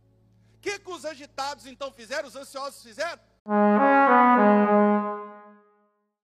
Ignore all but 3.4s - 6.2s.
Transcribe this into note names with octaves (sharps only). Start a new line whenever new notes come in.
G#3
C#4
B3
G#3
G#3